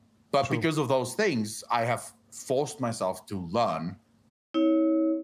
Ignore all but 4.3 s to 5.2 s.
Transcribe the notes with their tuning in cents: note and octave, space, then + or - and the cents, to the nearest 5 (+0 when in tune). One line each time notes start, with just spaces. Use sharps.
C4 +0 E4 -40 C#5 +0